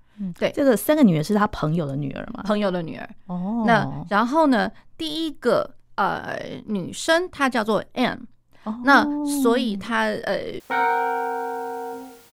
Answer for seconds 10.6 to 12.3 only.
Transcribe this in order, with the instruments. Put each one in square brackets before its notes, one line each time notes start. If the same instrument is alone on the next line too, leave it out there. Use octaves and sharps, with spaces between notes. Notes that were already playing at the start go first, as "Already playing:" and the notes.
[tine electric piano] C4 A#4 F#5 G5